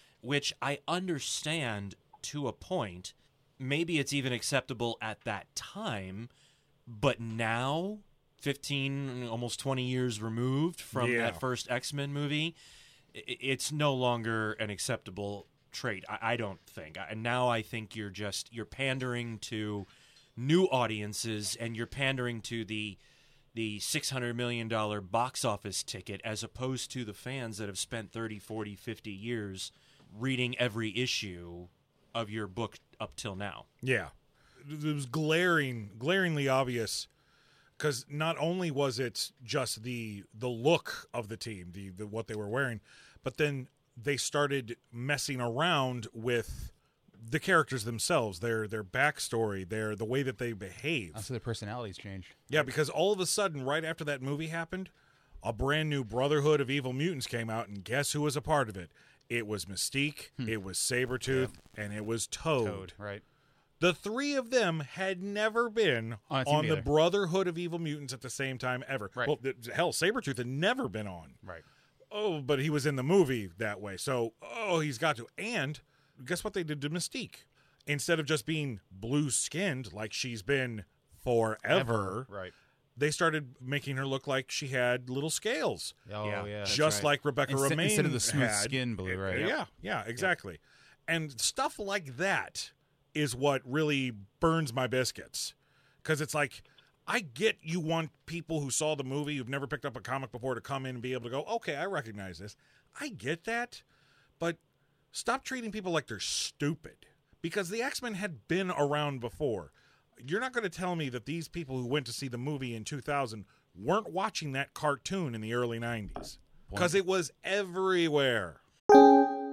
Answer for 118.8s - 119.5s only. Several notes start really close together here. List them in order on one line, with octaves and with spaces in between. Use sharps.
G#4 G5 C#4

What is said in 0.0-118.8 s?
which I understand to a point. Maybe it's even acceptable at that time, but now, 15, almost 20 years removed from Yeah. that first X Men movie, it's no longer an acceptable trait. I, I don't think. And now I think you're just you're pandering to new audiences and you're pandering to the the 600 million dollar box office ticket as opposed to the fans that have spent 30 40 50 years reading every issue of your book up till now. Yeah, it was glaring, glaringly obvious because not only was it just the the look of the team, the, the what they were wearing, but then they started messing around with the characters themselves, their their backstory, their the way that they behave. Oh, so their personalities changed. Yeah, because all of a sudden, right after that movie happened, a brand new Brotherhood of Evil Mutants came out, and guess who was a part of it? It was Mystique, hmm. it was Sabretooth, and it was Toad. Code, right? The three of them had never been On on the. Brotherhood of Evil Mutants at the same time ever. Right. Well, hell, Sabretooth had never been on. Right. Oh, but he was in the movie that way. So, oh, he's got to. And guess what they did to Mystique? Instead of just being blue skinned like she's been forever, Right. they started making her look like she had little scales. Oh Yeah. yeah. that's just right. like Rebecca Instead- Romaine instead of the smooth had. skin blue, right? Yeah, yeah, exactly. And stuff like that is what really burns my biscuits because it's like I get you want people who saw the movie who've never picked up a comic before to come in and be able to go, okay, I recognize this. I get that, but stop treating people like they're stupid because the X Men had been around before. You're not going to tell me that these people who went to see the movie in 2000 weren't watching that cartoon in the early 90s because it was everywhere.